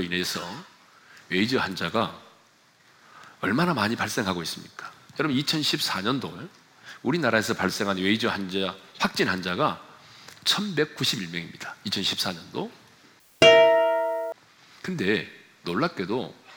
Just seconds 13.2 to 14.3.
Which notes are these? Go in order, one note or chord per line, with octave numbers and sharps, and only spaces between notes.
A#4 E5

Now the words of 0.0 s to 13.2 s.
인해서 에이즈 환자가 얼마나 많이 발생하고 있습니까? 여러분 2014년도 우리나라에서 발생한 에이즈 환자 확진 환자가 1191명입니다. 2014년도.